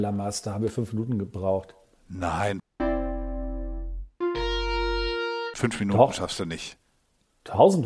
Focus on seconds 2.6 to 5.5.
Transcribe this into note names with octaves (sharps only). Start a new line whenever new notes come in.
F1 C4 E4 D5
F4
F#1 A#4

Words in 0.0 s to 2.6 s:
Lamas, da haben wir fünf Minuten gebraucht. Nein,